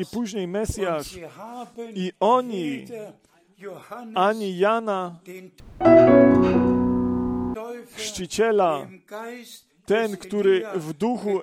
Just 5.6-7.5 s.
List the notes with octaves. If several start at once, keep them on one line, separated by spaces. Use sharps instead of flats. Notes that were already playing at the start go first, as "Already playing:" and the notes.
F#5
B2 E4 E5
B3 C#4 C#5
F#2
F#3 B3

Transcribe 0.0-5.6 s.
później Mesjasz. I oni, ani Jana,